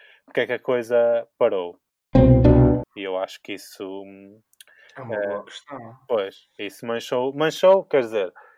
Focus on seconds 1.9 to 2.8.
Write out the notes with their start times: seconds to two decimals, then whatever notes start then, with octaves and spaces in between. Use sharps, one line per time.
2.15 C2 B2 C4
2.44 C2 B2 D4